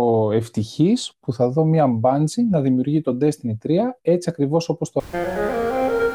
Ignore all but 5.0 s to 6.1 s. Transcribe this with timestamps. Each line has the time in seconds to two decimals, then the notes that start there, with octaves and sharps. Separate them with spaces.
5.13 F3
5.24 F#3
5.36 G#3
5.49 C4
5.53 A#3
5.71 C4
5.89 A#4
5.99 A#4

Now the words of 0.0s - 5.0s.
ευτυχής που θα δω μια Bungie να δημιουργεί το Destiny 3 έτσι ακριβώς όπως το